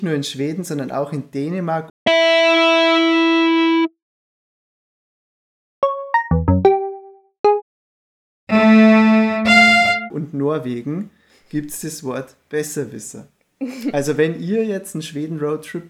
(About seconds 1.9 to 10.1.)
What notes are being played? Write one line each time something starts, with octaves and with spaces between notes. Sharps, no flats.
E4 E5
C#5
A#5
E2
F#2
G4
G#4
A3
F5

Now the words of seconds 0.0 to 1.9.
nur in Schweden, sondern auch in Dänemark